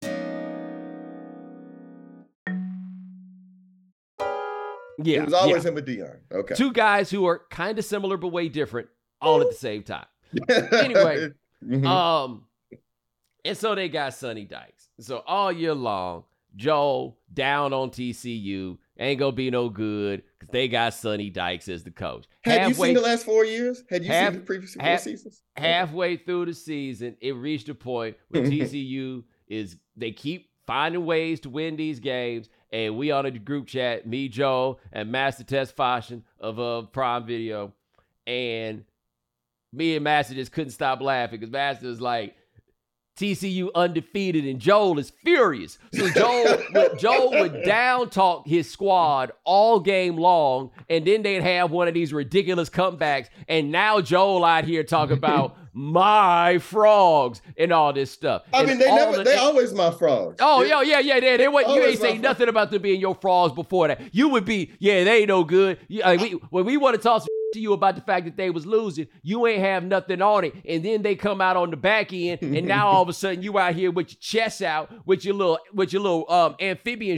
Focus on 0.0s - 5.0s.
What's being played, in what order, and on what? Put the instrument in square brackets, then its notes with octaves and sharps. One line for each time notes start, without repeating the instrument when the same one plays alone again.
[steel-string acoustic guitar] F3 G#3 A#3 B3 C#4 D#4
[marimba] F#3
[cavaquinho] G4 [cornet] G#4 [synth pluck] B4 B5 F6 [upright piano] C#5 D5